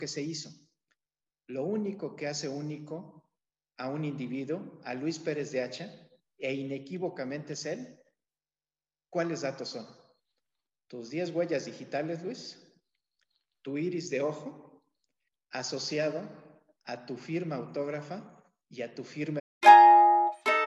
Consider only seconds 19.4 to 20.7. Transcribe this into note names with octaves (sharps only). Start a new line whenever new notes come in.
F4 D#5 G#5 A#5
D#4 A4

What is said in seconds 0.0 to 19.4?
que se hizo? Lo único que hace único a un individuo, a Luis Pérez de Hacha, e inequívocamente es él, ¿cuáles datos son? Tus 10 huellas digitales, Luis, tu iris de ojo, asociado a tu firma autógrafa y a tu firma